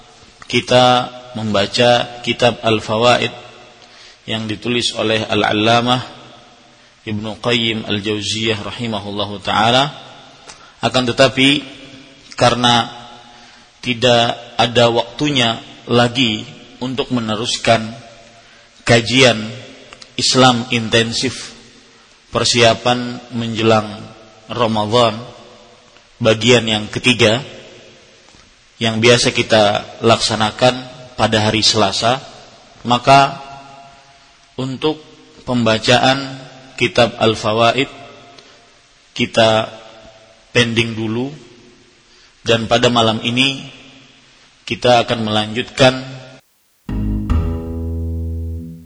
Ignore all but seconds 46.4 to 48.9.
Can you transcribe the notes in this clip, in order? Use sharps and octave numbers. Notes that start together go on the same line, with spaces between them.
G#1
E2